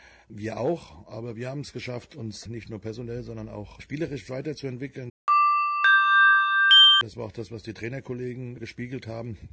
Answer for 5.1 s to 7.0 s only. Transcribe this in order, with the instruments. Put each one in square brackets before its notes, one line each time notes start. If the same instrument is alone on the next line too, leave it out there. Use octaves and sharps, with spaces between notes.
[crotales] D6
G6
G7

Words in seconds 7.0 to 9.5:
Das war auch das, was die Trainerkollegen gespiegelt haben.